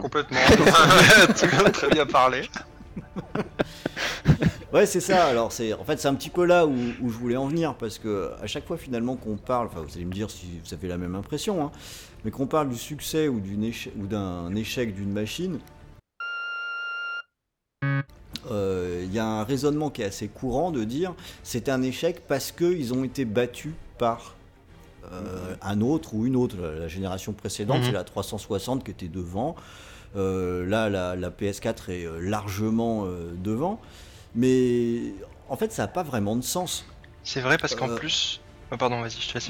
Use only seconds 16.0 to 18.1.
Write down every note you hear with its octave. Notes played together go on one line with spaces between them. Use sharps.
F6
C#3